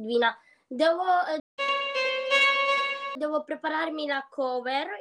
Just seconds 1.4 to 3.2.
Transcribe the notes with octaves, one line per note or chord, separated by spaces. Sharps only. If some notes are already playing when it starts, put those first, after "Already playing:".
C#5
C5
C#5
C#5